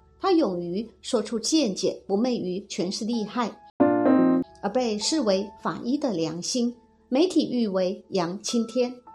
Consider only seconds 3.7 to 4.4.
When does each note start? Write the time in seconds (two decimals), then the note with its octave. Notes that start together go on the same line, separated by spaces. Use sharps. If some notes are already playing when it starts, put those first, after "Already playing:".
3.80 A#2 D4 F4
4.05 C4 D#4
4.18 F3